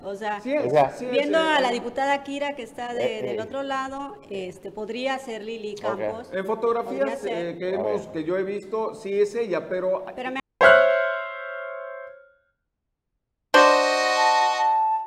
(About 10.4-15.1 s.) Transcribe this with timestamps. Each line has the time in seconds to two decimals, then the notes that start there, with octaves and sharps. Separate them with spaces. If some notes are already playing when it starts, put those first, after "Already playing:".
10.61 C5 C#5 E5 F6 F#6
13.54 D4 F#4 C5 D#5
14.17 A5
14.58 A5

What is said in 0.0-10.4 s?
O sea, Sí, es, O sea, sí es, viendo eh, a la diputada Kira que está de- Eh, eh. del otro lado, este, podría ser Lili Campos. En fotografías eh, que, hemos, que yo he visto, sí es ella, pero Pero me